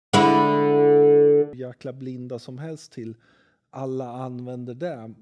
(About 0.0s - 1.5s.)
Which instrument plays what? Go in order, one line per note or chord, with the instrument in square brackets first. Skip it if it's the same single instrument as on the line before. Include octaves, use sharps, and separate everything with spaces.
[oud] D3 G#3 E4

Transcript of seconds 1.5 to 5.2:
jäkla blinda som helst till alla använder det.